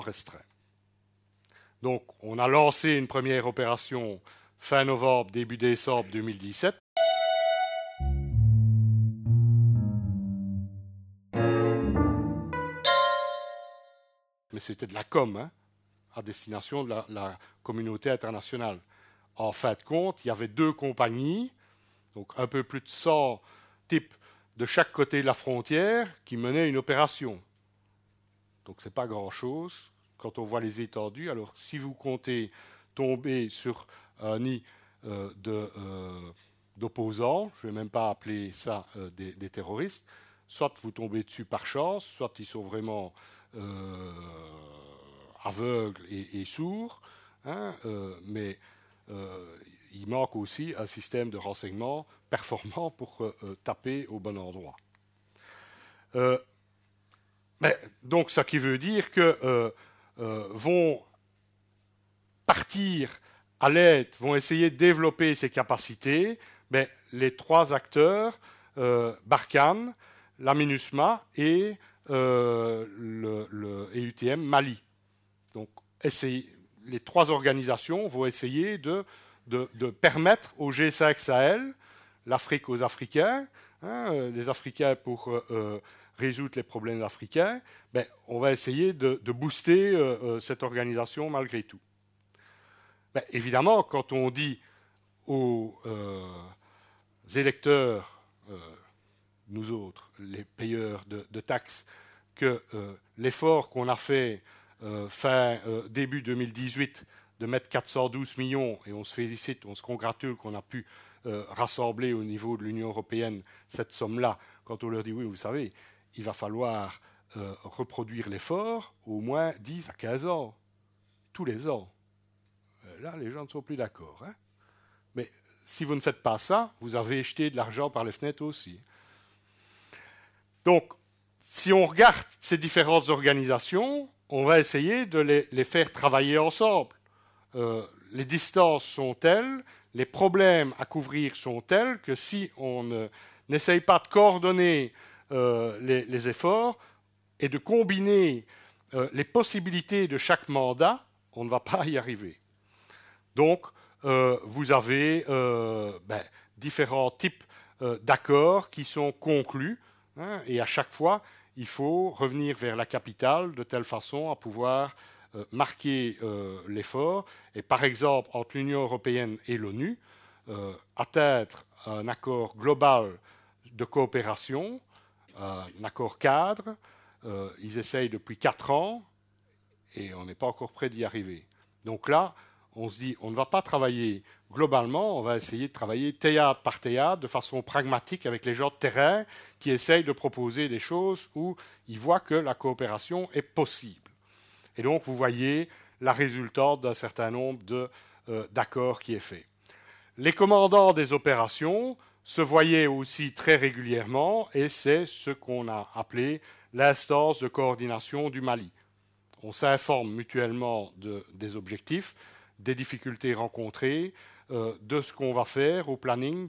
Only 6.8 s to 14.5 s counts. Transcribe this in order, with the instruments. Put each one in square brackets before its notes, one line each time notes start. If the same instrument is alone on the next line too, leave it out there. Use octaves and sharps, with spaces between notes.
[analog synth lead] E5 [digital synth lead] F#5
[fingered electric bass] C#2
A2
A#2
G#2
G2
[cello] A#2 [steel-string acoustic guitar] C#4 A4
[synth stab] C#2 G2
E2 A2 D#3 E3 D4
B4
[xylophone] C#5 D5 F5 C6 F6 A#6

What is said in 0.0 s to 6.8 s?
restreints. Donc, on a lancé une première opération fin novembre, début décembre 2017,